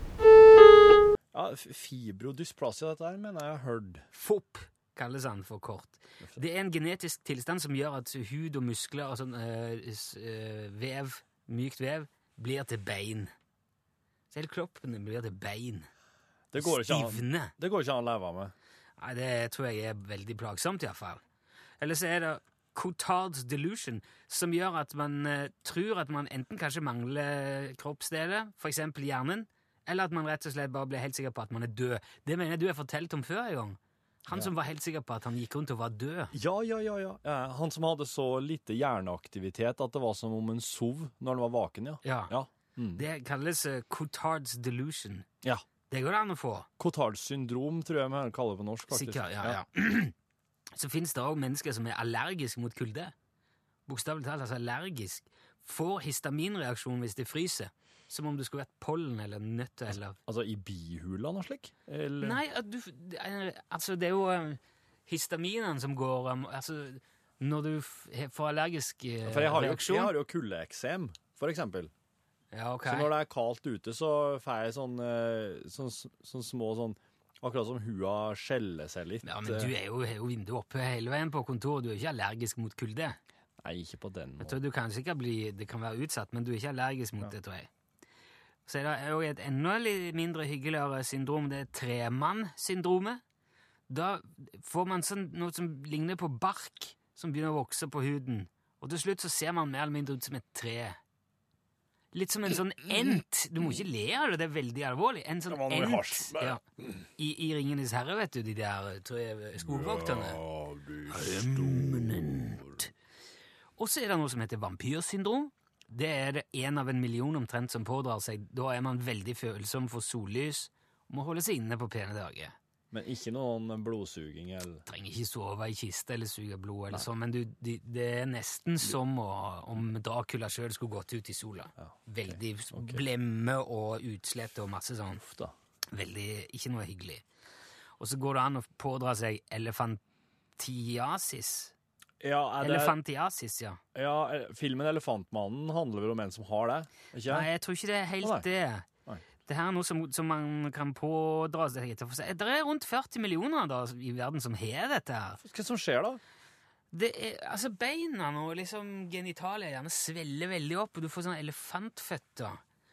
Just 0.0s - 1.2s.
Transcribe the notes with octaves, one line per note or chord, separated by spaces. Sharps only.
A4
G#4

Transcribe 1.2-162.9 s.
Ja, Fibrodysplasia, dette her, mener jeg jeg har hørt. FOP kalles han for kort. Det er en genetisk tilstand som gjør at hud og muskler og sånn øh, vev, mykt vev, blir til bein. Så hele kroppen blir til bein. Det går ikke an, Stivne. det går ikke an å leve med. Nei, det tror jeg er veldig plagsomt, iallfall. Eller så er det Cotard's delusion, som gjør at man uh, tror at man enten kanskje mangler kroppsdeler, f.eks. hjernen, eller at man rett og slett bare blir helt sikker på at man er død. Det mener jeg du har fortalt om før en gang. Han som var helt sikker på at han gikk rundt og var død. Ja, ja, ja, ja. ja. Han som hadde så lite hjerneaktivitet at det var som om en sov når han var vaken, ja. Ja. Ja. Mm. Det kalles uh, Cotard's delusion. ja. Det går det an å få. Cotards syndrom, tror jeg vi kaller det på norsk. faktisk. Sikkert, ja, ja. Så finnes det òg mennesker som er allergiske mot kulde. Bokstavelig talt altså allergisk. Får histaminreaksjon hvis de fryser. Som om det skulle vært pollen eller nøtter eller Altså i bihula noe slik? Eller? Nei, du, altså det er jo eh, histaminene som går um, Altså, når du får allergisk reaksjon For jeg har jo, jeg har jo kuldeeksem, for eksempel. Ja, ok. Så når det er kaldt ute, så får jeg sånn, eh, sånn, sånn små sånn Akkurat som hua skjeller seg litt. Ja, men du er jo, er jo vinduet oppe hele veien på kontoret. Du er ikke allergisk mot kulde. Nei, ikke på den måten. Jeg tror du kan sikkert bli, Det kan være utsatt, men du er ikke allergisk mot det, tror jeg. Så er det jo et enda litt mindre hyggeligere syndrom. Det er tremann-syndromet. Da får man sånn, noe som ligner på bark, som begynner å vokse på huden. Og til slutt så ser man mer eller mindre ut som et tre. Litt som en sånn ent. Du må ikke le av det, det er veldig alvorlig. En sånn ent. Ja. I, I Ringenes herre, vet du, de der jeg, skogvokterne. stor. Og så er det noe som heter vampyrsyndrom. Det er det en av en million omtrent som pådrar seg. Da er man veldig følsom for sollys og må holde seg inne på pene dager. Men ikke noen blodsuging eller Trenger ikke sove i kiste eller suge blod, eller sånn, men du, de, det er nesten som å, om Dracula sjøl skulle gått ut i sola. Veldig blemme og utslett og masse sånn. da. Veldig, Ikke noe hyggelig. Og så går det an å pådra seg elefantiasis. Ja, er det, Elefantiasis, ja. ja, eh, filmen 'Elefantmannen' handler vel om en som har det? Ikke? Nei, jeg tror ikke det er helt nei. det. Nei. Det her er noe som, som man kan pådra seg. Det er rundt 40 millioner da, i verden som har dette her. Hva som skjer da? Det er, altså Beina og liksom genitalia gjerne sveller veldig opp, og du får sånne elefantføtter.